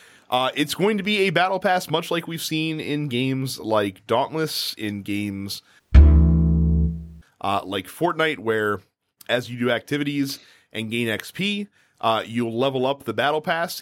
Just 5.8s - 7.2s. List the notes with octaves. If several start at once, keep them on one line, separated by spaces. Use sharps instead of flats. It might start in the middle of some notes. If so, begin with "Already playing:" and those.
D2 E3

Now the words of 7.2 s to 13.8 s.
uh, like Fortnite, where as you do activities and gain XP, uh, you'll level up the battle pass.